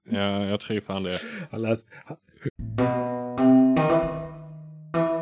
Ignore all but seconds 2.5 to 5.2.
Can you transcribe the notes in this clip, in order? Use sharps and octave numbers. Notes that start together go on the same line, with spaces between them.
A2
B2
C3
D#3
E3
D#3
E3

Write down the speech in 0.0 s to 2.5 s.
ja, jag tror fan det. Han lät, han,